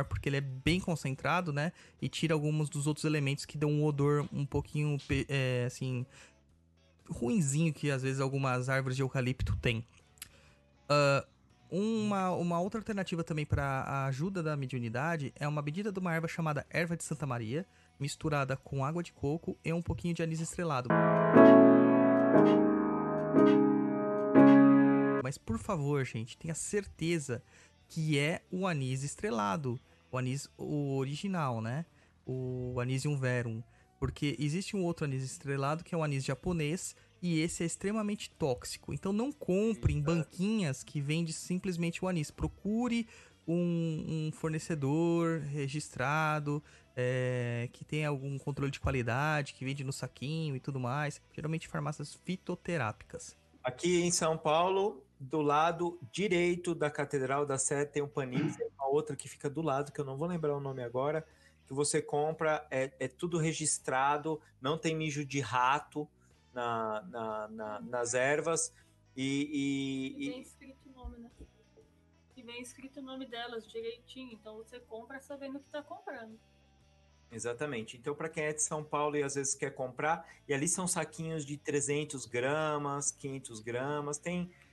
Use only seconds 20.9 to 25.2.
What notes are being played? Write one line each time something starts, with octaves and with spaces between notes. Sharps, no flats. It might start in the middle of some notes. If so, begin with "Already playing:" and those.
Already playing: G#2 E3 A3 E4
B2 A3 C#4 E4
D#2 D#3 G#3 D#4
C#3 G#3 D#4
C#3 G#3 C#4